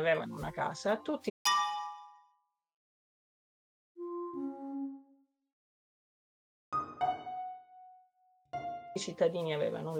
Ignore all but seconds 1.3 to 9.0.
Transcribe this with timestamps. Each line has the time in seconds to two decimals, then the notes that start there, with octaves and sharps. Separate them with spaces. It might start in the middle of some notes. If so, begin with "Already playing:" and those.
1.45 G#5 B5 D6 A#6
3.97 F4
4.35 C#4
6.73 D#6
7.01 F#5
8.53 F5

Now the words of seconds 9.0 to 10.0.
i cittadini avevano un